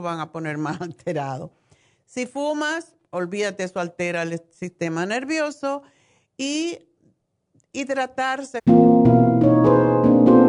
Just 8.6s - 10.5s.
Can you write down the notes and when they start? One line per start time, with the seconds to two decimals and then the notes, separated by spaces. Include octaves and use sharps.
8.67 E3 A#3 C4 F4
9.05 B2 E4 F5
9.41 D#4 C#5
9.64 G#4 B4 C5
10.04 A#3 C4 D4
10.26 B3 C4 F4 G4 A4 C5